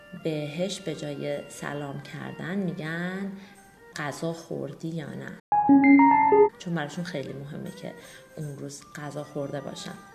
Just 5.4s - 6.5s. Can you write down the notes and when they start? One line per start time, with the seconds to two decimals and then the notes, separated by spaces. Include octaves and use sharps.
5.52 G#5
5.69 C#4
5.84 C7
5.99 A#5
6.11 A5
6.32 G#4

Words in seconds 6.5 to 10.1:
چون براشون خیلی مهمه که اون روز غذا خورده باشن.